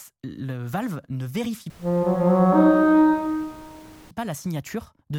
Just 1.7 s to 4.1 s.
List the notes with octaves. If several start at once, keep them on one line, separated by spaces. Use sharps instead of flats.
F3
F#3
F3
F#3
D#4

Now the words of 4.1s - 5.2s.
pas la signature de